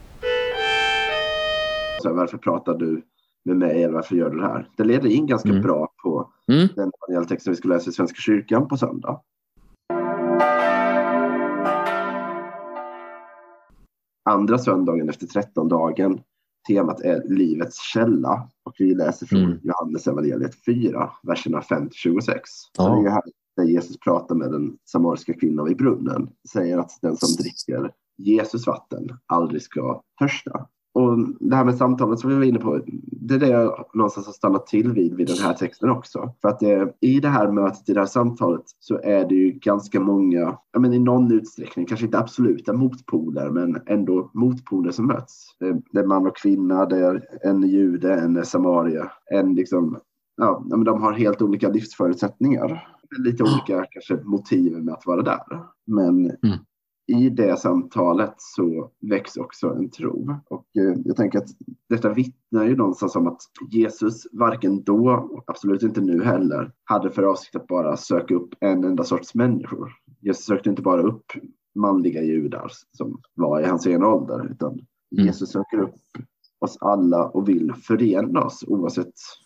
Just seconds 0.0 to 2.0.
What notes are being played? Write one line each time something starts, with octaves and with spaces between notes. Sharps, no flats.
A4 B4
A4 G5
D#5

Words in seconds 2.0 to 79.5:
så här, varför pratar du med mig eller varför gör du det här? Det leder in ganska Mm. bra på Mm. den evangelietexten vi ska läsa i Svenska kyrkan på söndag. Andra söndagen efter trettondagen. Temat är livets källa och vi läser från Mm. Johannes evangeliet 4, verserna 5 till 26. Ja. Det är här där Jesus pratar med den samariska kvinnan vid brunnen. Säger att den som dricker Jesus vatten aldrig ska törsta. Och det här med samtalet som vi var inne på, det är det jag någonstans har stannat till vid vid den här texten också. För att det, i det här mötet, i det här samtalet, så är det ju ganska många, ja men i någon utsträckning, kanske inte absoluta motpoler, men ändå motpoler som möts. Det, det är man och kvinna, det är en jude, en samaria, en liksom, ja, men de har helt olika livsförutsättningar. Lite olika kanske motiv med att vara där. Men mm i det samtalet så väcks också en tro. Och eh, jag tänker att detta vittnar ju någonstans om att Jesus varken då, och absolut inte nu heller, hade för avsikt att bara söka upp en enda sorts människor. Jesus sökte inte bara upp manliga judar som var i hans egen ålder, utan Jesus söker upp oss alla och vill förena oss oavsett,